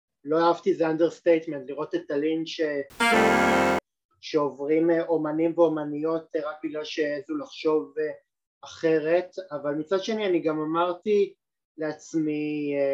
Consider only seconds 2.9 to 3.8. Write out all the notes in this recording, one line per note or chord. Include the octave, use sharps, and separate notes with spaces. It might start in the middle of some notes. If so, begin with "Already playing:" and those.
A#3
F2 D#3 G3 A3
A#3
A#3
C4